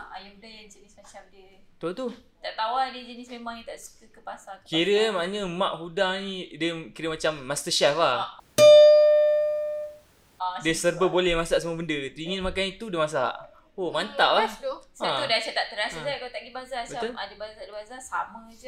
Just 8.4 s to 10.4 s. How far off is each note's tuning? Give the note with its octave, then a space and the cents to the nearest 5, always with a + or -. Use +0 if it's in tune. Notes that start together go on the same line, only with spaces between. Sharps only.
D5 +40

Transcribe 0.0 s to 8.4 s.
ayah Uda yang jenis macam dia Tu tu. tak tahu lah dia jenis memang yang tak suka ke pasar. ke Kira pasar. maknanya mak Huda ni dia kira macam master chef lah. Ah,